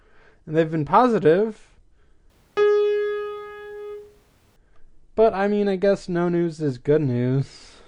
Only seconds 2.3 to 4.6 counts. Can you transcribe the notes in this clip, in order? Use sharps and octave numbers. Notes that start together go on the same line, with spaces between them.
G#4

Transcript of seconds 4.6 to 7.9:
But I mean, I guess no news is good news.